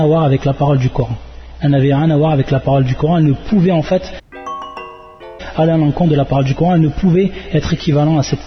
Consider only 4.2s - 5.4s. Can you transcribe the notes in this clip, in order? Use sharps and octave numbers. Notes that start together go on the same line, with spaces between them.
C#4 F#4 B4 D#5 G5
C#6
C6
F#4 A#4 D#5 B5
F4 A4 C5 E5 A5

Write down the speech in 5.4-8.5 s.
aller à l'encontre de la parole du Coran, elle ne pouvait être équivalent à cette